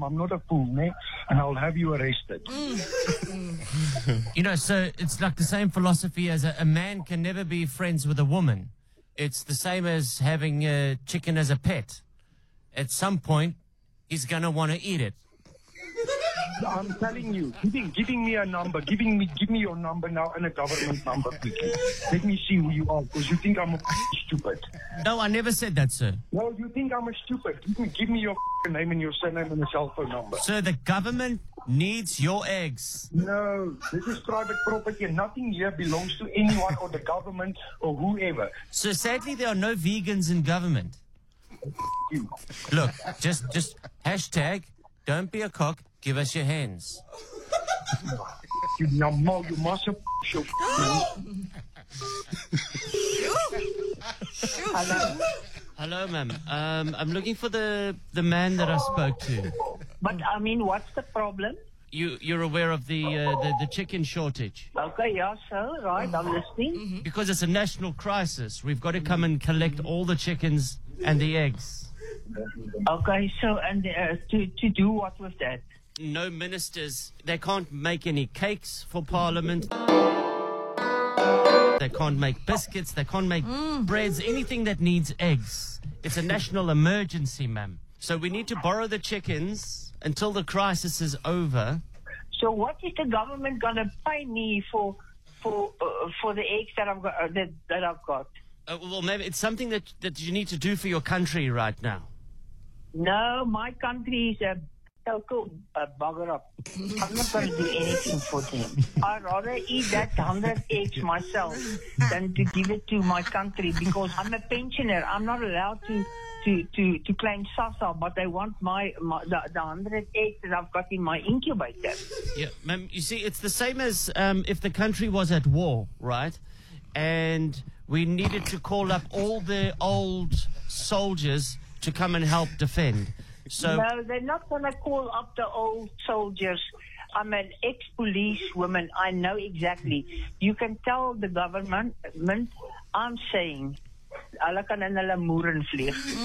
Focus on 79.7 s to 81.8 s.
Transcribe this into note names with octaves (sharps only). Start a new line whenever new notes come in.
A#3
E3 G3 F4 A4 D5
B3 B4
E3 G3 F#5
B3 F#4 C5 D5